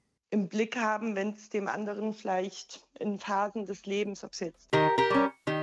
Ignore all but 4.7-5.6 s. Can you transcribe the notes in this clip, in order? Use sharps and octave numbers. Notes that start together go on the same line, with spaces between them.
D#3 G4 A#4
G4 A#4
G3 C#4
D#3 G4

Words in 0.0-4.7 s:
Im Blick haben, wenn es dem anderen vielleicht in Phasen des Lebens, ob es jetzt